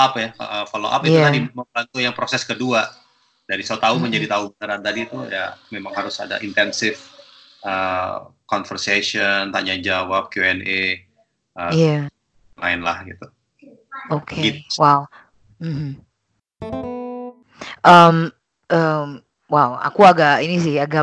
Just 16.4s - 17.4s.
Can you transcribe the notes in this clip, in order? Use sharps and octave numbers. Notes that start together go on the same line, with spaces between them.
A3
C4
B3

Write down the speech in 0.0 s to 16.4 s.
up ya uh, follow up itu Iya. tadi membantu yang proses kedua dari so tahu Mhm. menjadi tahu beneran tadi itu ya memang harus ada intensif uh, conversation tanya jawab Q&A uh, Iya. lain lah gitu Oke. Gitu. Wow. Mhm.